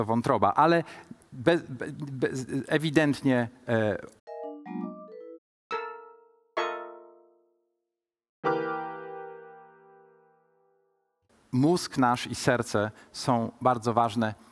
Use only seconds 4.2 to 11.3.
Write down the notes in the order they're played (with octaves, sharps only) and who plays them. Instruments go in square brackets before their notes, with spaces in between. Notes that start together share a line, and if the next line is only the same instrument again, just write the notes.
[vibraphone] A#4 D#5 E5 G#5
D4
F#3 G#3 A#3 B3 D4 F4
D#5 D6
A4 B4
E4
[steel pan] A4 A#4 E6
F4 A4 A#4 D#5 E5 C#6
[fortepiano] E3 A#3 G4 B4 D6 F6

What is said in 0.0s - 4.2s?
to wątroba. Ale ewidentnie e,